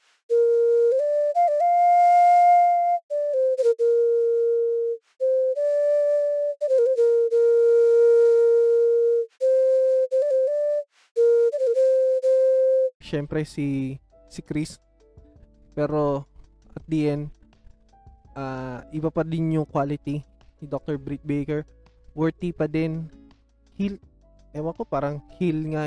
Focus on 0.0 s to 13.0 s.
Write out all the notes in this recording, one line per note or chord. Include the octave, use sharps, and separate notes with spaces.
A#4
C5
D5
F5
D5
F5
D5
C5
C5
A#4
A#4
C5
D5
D5
C5
A#4
C5
A#4
A#4
C5
C5
D5
C5
D5
A#4
D5
C5
A#4
C5
C5